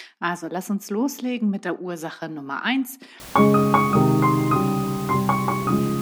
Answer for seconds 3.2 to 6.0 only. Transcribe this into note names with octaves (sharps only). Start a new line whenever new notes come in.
C#3 G#3 C#6
D#6
C#6
C3 D#3 G#3 D#6
C6
C#3 G3 D#6
C3 G3 C6
C#6
C#6
C#3 F3 G#3 D#6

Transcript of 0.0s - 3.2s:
Also lass uns loslegen mit der Ursache Nummer eins